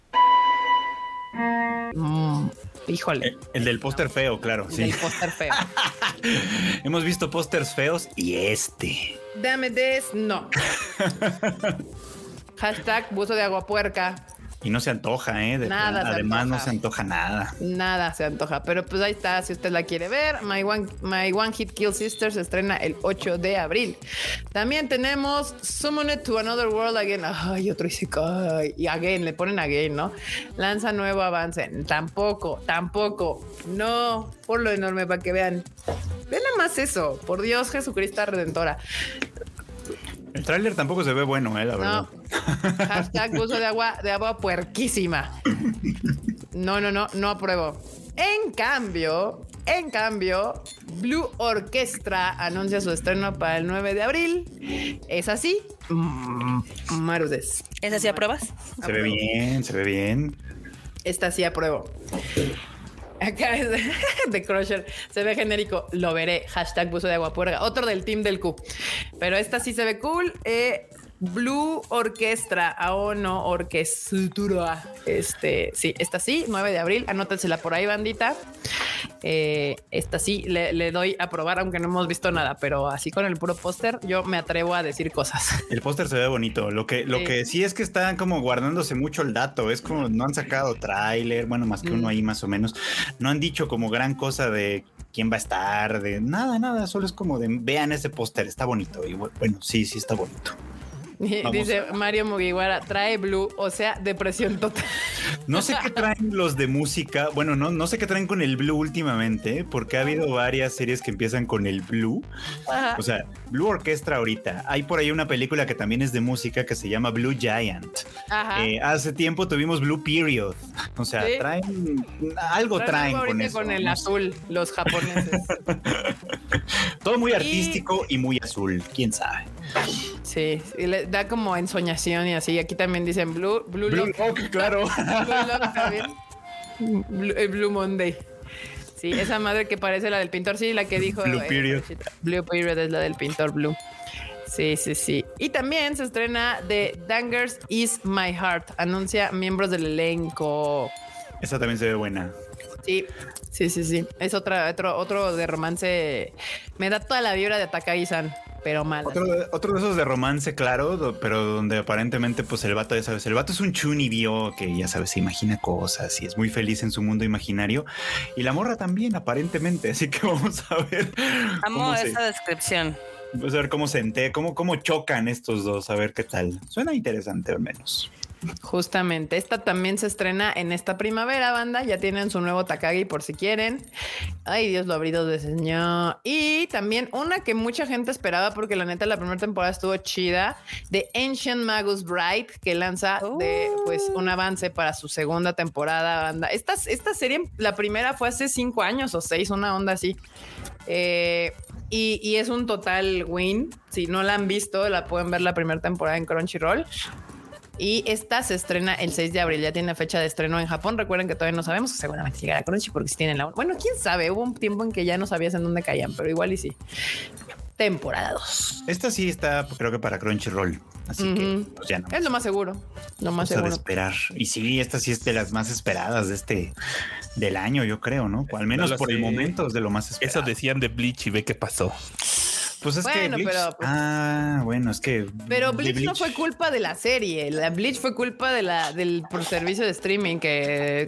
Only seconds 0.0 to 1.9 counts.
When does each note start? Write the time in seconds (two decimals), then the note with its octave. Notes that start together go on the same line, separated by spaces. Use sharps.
0.13 B5
1.34 A#3